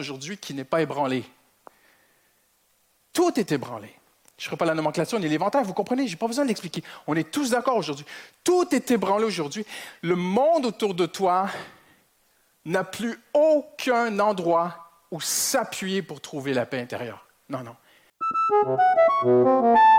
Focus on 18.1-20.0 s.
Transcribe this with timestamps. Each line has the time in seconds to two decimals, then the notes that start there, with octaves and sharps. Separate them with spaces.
18.22 E6
18.34 E6
18.51 G#4
18.64 C3
18.79 F#5
18.97 E5
19.09 C#6
19.23 B2
19.44 C4
19.61 A#3
19.75 A5